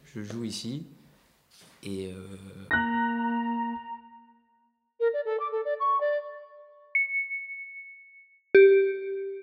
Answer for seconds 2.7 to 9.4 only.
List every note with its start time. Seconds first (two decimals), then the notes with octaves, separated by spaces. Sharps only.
2.71 A#3 A#5 F#6 A#6
5.00 A#4
5.13 D5
5.25 A4
5.39 D6
5.52 A4
5.65 D5
5.80 C#6
6.00 D5
6.95 C#7
8.55 G4